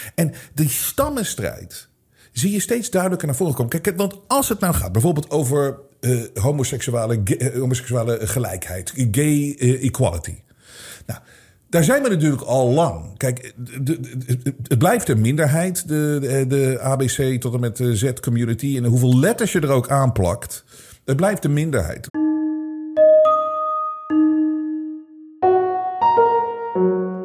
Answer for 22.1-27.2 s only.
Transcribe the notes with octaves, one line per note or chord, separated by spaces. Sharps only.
D#4
D#5
D#6
D#4
F#4
A#5
A#4
F#3